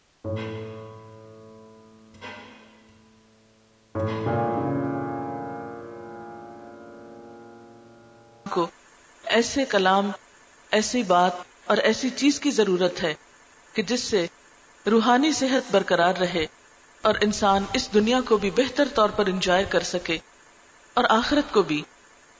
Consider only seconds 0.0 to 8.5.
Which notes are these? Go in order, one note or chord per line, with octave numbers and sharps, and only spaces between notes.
A2
A2
A#2
C#3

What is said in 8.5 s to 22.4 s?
کو ایسے کلام، ایسی بات اور ایسی چیز کی ضرورت ہے کہ جس سے روحانی صحت برقرار رہے اور انسان اس دنیا کو بھی بہتر طور پر انجوائے کر سکے اور آخرت کو بھی۔